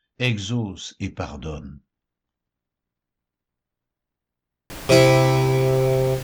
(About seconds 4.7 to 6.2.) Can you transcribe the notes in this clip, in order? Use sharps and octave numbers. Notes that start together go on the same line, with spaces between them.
C3 E4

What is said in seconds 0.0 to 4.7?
exauce et pardonne.